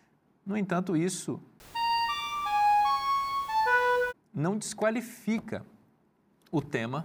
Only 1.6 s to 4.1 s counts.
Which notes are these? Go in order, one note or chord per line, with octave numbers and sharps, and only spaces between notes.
A#5
D6
G#5
C#6
A5
B4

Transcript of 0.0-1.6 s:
No entanto, isso